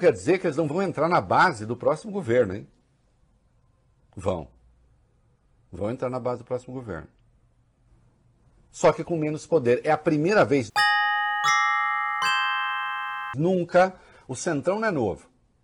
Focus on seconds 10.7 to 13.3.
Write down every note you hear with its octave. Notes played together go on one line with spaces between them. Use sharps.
G#5 D#6 G#6 A#6 F#7
D6 E6 A#6 C7
C6 G6 G#6 E7 G7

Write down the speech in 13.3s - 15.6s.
nunca. O Centrão não é novo.